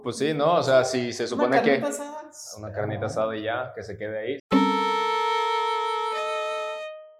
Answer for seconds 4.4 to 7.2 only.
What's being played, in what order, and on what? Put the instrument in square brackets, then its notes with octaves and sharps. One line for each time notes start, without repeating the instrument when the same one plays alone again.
[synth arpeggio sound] G3 C4 C#4 [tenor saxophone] A4 [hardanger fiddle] A#4
[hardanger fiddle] D#5